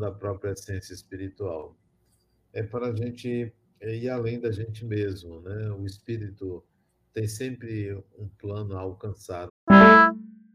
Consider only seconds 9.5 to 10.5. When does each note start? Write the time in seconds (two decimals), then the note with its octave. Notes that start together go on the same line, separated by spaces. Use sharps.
9.70 G3 E4
9.80 A3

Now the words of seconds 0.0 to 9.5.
a própria essência espiritual. É para a gente ir além da gente mesmo, né? O espírito tem sempre um plano a alcançar,